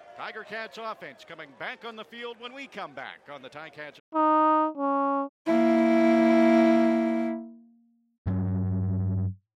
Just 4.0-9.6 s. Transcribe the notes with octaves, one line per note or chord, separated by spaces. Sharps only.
D#4
C#4
A#3 E4
G2 F#3 C4 C#4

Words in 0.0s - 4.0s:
Tiger Cats offense coming back on the field when we come back on the Ticats